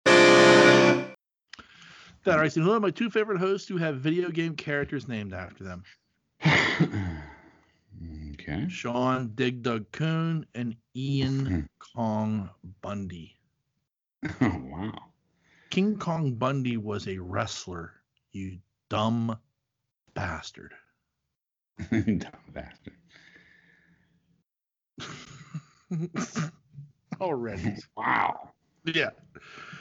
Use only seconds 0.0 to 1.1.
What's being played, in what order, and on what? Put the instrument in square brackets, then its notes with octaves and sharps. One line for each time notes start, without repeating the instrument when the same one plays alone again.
[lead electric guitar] C2 D4 [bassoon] F3 [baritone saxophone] G#3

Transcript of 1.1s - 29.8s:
Thad, I see who are my two favorite hosts who have video game characters named after them okay. Sean Dig Dug Coon and Ian hmm. Kong Bundy. Oh, wow. King Kong Bundy was a wrestler, you dumb bastard. Dumb bastard. Already. Wow. Yeah.